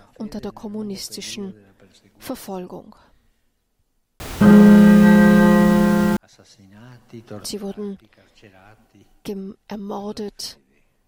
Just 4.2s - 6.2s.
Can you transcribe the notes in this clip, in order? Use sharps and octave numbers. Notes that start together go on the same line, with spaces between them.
F3 G#3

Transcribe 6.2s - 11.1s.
Sie wurden ermordet,